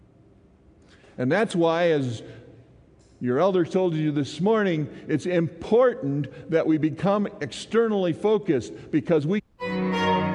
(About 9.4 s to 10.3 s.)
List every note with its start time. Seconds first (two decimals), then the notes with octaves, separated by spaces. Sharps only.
9.61 F#2 D#3 F#3 B4
9.93 A#4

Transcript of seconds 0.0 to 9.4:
And that's why, as your elder told you this morning, it's important that we become externally focused because we